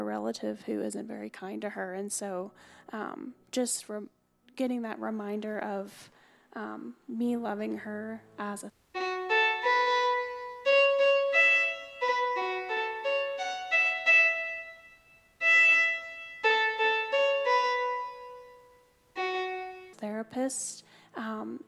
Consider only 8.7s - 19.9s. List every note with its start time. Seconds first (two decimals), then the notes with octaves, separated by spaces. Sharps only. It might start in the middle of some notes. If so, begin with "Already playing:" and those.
8.95 F#4
9.30 A4
9.64 B4
10.66 C#5
10.99 C#5
11.34 E5
12.02 B4
12.36 F#4
12.69 A4
13.05 C#5
13.39 F#5
13.72 E5
14.06 E5
15.43 E5
16.44 A4
16.79 A4
17.12 C#5
17.46 B4
19.17 F#4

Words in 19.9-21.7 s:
therapist, um,